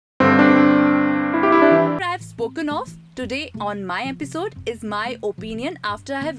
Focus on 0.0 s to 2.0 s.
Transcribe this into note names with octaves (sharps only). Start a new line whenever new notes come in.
G2 D3 C4
D4
E4
G4
E4
D4
E3